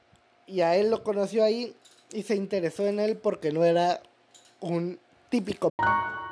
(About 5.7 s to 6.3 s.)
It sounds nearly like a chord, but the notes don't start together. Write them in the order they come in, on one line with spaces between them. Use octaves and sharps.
A#5 F#6 C#6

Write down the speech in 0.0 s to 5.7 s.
Y a él lo conoció ahí y se interesó en él porque no era un típico